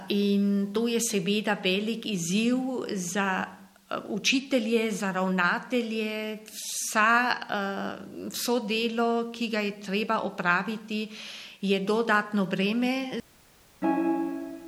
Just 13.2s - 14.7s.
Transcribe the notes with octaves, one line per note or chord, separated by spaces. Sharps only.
C#4 E4 G#5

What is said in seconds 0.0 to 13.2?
in to je seveda velik izziv za uh, učitelje, za ravnatelje, vsa, uh, vso delo, ki ga je treba opraviti, je dodatno breme